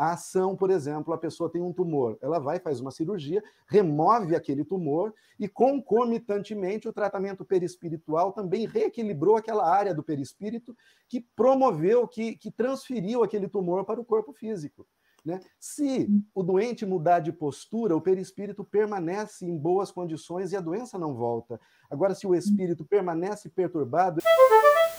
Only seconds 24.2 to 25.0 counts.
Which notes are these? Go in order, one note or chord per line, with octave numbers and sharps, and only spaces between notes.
E5
C5
A4
D5
E5